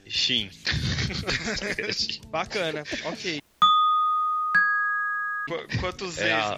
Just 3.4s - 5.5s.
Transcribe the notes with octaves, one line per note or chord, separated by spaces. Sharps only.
D#6
G#6